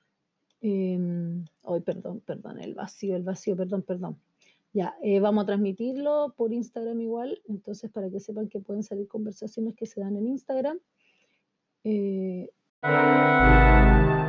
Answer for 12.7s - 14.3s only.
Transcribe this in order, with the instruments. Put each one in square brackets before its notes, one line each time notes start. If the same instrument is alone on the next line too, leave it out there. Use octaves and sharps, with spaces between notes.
[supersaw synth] D3 C4 A#4 [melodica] B4 E5 F#5
[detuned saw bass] G#1 [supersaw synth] C3 D#3 A5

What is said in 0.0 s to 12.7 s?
Eh, Ay, perdón, perdón, el vacío, el vacío, perdón, perdón. Ya, eh, vamos a transmitirlo por Instagram igual, entonces para que sepan que pueden salir conversaciones que se dan en Instagram. Eh,